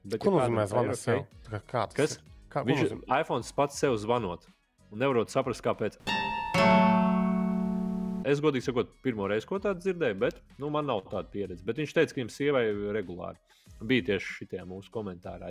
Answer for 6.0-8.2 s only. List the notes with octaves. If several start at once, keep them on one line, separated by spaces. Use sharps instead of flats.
A5 A#5
F#3 A3